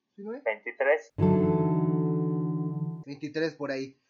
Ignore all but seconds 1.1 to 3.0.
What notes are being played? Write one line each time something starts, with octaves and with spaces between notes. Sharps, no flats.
D3 E3 F#3 D#4 A4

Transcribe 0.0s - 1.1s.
¿Sinoé? 23.